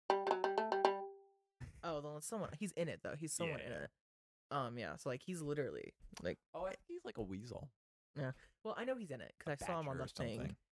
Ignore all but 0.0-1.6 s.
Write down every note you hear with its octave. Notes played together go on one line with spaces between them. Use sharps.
G3
G3
F#3
G3
A3
G3
G3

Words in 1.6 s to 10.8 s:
Oh, then it's someone he's in it though. He's someone in Yeah. it. Um yeah, so like he's literally like oh, I think he's like a weasel. Yeah. Well, I know he's in it cuz I saw him on the thing.